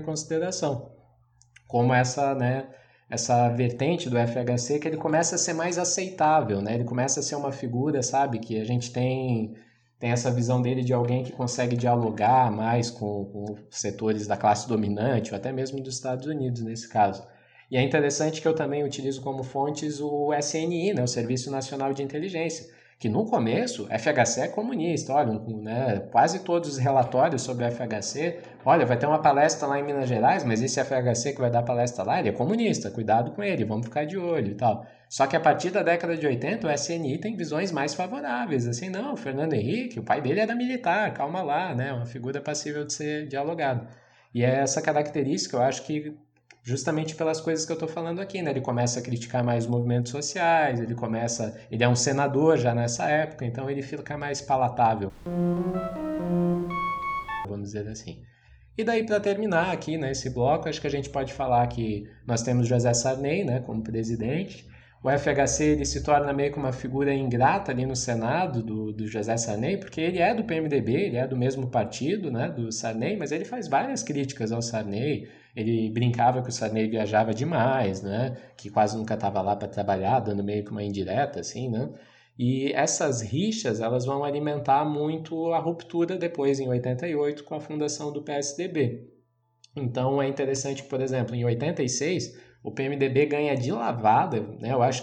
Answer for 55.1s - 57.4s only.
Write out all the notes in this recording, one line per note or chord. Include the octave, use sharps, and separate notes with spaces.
F3
F#3
E5
D#4
F3
C#6
C#6
A5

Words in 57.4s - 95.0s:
vamos dizer assim. E daí para terminar aqui nesse né, bloco, acho que a gente pode falar que nós temos José Sarney, né, como presidente. O FHC ele se torna meio que uma figura ingrata ali no Senado do, do José Sarney, porque ele é do PMDB, ele é do mesmo partido, né, do Sarney, mas ele faz várias críticas ao Sarney ele brincava que o Sarney viajava demais, né? Que quase nunca estava lá para trabalhar, dando meio que uma indireta, assim, né? E essas rixas, elas vão alimentar muito a ruptura depois, em 88, com a fundação do PSDB. Então, é interessante que, por exemplo, em 86, o PMDB ganha de lavada, né? Eu acho